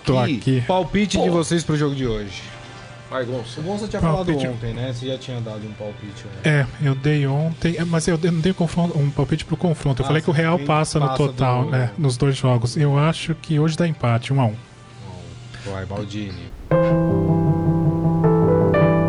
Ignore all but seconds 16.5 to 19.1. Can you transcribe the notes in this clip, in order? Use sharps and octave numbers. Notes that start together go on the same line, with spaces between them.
E3 C5
E3
G2
E3
E3
E3
E3
E3
E3 A4
G2
B4
G2
D5
E3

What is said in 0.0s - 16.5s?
Tô aqui. Palpite de Pô. vocês pro jogo de hoje. Vai, O Gonçalo. Gonça tinha Palpite. falado ontem, né? Você já tinha dado um palpite. Né? É, eu dei ontem, é, mas eu não dei confronto- um palpite pro confronto. Eu Ah, falei que o Real passa no passa total, do- né? Nos dois jogos. Eu acho que hoje dá empate, um a um. Vai, Baldini.